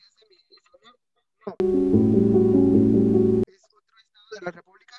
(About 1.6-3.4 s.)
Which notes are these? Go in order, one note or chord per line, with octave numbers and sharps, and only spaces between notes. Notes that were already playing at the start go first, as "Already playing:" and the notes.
Already playing: G3 F#4
C#4
A2
G3
F#4
C#4
A2
G3
F#4